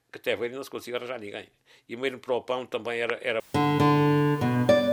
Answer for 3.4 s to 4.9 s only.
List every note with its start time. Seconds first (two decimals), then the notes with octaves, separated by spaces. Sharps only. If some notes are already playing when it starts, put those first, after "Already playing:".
3.54 D3
3.80 D3
4.41 B2
4.69 D5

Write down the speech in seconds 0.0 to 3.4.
que até ver não se consiga arranjar ninguém. E mesmo para o pão também era, era